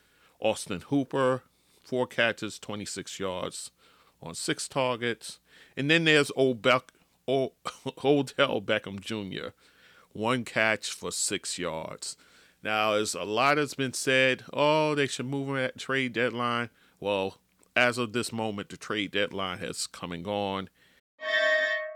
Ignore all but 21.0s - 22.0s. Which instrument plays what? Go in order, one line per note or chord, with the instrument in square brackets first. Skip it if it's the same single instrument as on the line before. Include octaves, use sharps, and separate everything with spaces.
[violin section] D#5 E5 C#6 G6 A6 A#6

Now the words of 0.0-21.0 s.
Austin Hooper, four catches, 26 yards on six targets. And then there's old Beck, old, Odell Beckham Jr., one catch for six yards. Now, as a lot has been said, oh, they should move him at trade deadline. Well, as of this moment, the trade deadline has come and gone,